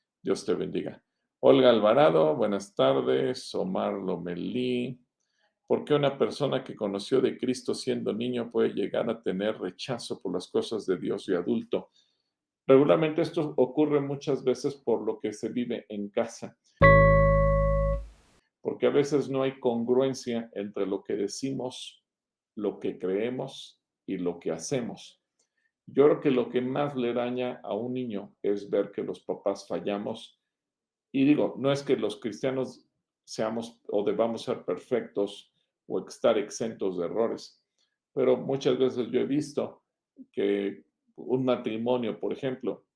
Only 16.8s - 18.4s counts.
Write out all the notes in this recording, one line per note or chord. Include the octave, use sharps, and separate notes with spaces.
G#1 C#5 C#6 B6